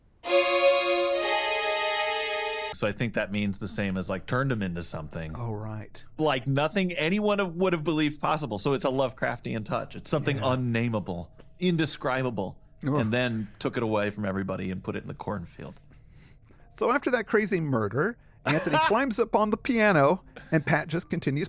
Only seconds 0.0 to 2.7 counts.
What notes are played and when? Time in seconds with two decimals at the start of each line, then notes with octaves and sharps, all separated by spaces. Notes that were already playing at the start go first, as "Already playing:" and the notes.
0.25 F4 C#5 D#6
1.18 G#4 A4 D#5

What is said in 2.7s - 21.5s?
So i think that means the same as like turned him into something. Oh right. Like nothing anyone would have believed possible. So it's a lovecraftian touch. It's something yeah. unnameable indescribable and then took it away from everybody and put it in the cornfield. So after that crazy murder Anthony climbs up on the piano, and Pat just continues